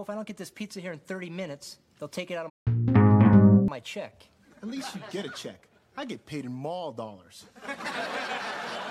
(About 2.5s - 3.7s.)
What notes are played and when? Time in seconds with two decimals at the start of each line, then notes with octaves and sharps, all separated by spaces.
2.67 A#2
2.88 C4
2.95 G#2
3.10 A#2
3.21 A2
3.25 G#2
3.33 G3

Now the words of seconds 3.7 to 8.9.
my check. At least you get a check. I get paid in mall dollars.